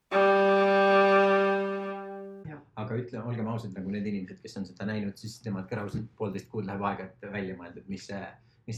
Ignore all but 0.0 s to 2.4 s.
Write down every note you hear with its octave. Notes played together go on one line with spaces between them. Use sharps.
G3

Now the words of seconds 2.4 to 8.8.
Jah. aga ütle, olgem ausad, nagu need inimesed, kes on seda näinud, siis nemad ka raudselt poolteist kuud läheb aega, et välja mõelda, et mis see, mis